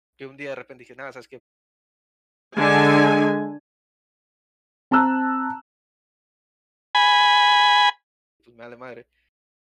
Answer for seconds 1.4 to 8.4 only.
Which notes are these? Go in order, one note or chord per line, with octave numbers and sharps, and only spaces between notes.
D3 G#3 G#5
C4 A5 A#5 E6 F#6
G#5 B5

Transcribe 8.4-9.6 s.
Pues me da de madre.